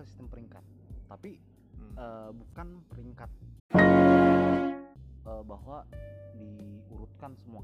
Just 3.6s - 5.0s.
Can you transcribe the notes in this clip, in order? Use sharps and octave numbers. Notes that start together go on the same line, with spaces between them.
F#1 C#4 F4 A#6